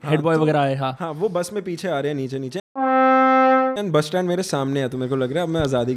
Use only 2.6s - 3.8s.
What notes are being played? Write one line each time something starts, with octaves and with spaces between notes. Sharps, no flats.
C4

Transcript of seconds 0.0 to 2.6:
Head boy वगैरह आए हाँ। हाँ वो बस में पीछे आ रहे हैं नीचे नीचे।